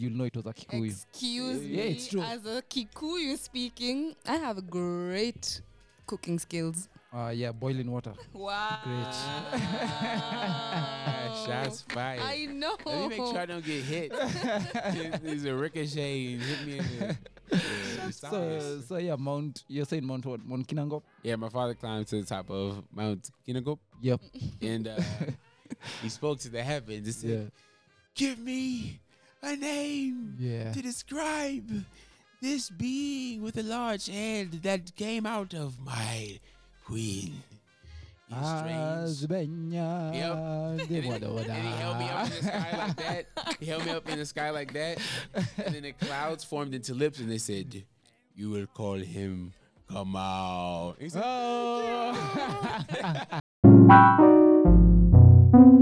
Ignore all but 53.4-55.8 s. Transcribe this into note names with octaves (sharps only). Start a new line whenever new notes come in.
A2 C3 F#3 G#3 C#4 F4
G5 B5 C#6 E6 F#6 G6
D#4 F#4 D5
G#1 F3
F#2 B2
B3 C4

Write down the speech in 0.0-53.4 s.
you'll know it was a Kikuyu. Excuse Yeah, me. it's true. As a Kikuyu speaking, I have great cooking skills. Uh, yeah, boiling water. Wow. Ah, shots fired. I know. Let me make sure I don't get hit. There's a ricochet and hit me in the, the So, so yeah, Mount. You're saying Mount what? Mount Kinangop? Yeah, my father climbed to the top of Mount Kinangop Yep. and uh, he spoke to the heavens and said, Yeah. Give me a name Yeah. to describe this being with a large head that came out of my queen. Strange. Yep. And he, and he held me up in the sky like that. He held me up in the sky like that. And then the clouds formed into lips and they said, You will call him Kamau. He said, oh.